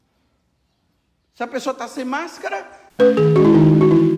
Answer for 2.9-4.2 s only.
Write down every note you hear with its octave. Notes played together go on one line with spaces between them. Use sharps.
A3 C#4 B4
D#3 G#4
G#3 C#4 E4 F#4
D#3 D#4
G#3 C#4
F#4
E3 E4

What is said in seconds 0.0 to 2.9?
Se a pessoa está sem máscara,